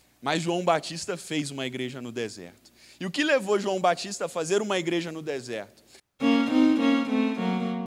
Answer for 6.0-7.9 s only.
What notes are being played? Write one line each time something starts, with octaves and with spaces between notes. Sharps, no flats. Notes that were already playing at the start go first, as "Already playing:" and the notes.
A#3 C#4
C4 D#4
A#3 C#4
A3 C4
F#3 A#3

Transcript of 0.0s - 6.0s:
Mas João Batista fez uma igreja no deserto. E o que levou João Batista a fazer uma igreja no deserto?